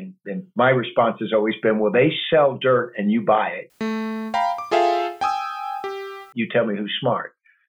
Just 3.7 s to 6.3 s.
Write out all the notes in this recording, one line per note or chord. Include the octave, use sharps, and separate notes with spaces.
A3
F5 G5 A#5 B5
D6
F4 G#4 A4 E5 F5 G5
G5 G#5 D#6 E6
G4